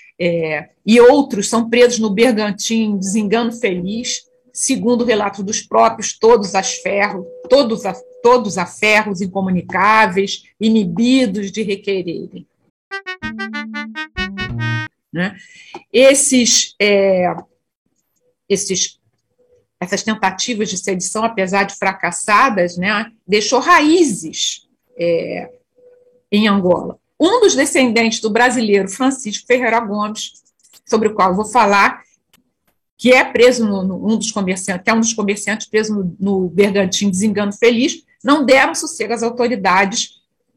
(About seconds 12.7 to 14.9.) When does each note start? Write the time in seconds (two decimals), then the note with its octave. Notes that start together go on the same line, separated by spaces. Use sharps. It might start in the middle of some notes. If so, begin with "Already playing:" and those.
12.92 G4
13.07 F#4
13.23 A3 D#4
13.39 G4
13.54 D4
13.75 D4
13.96 D#4
14.18 G3 F#4
14.38 A2 F#4
14.49 A#2
14.60 D#4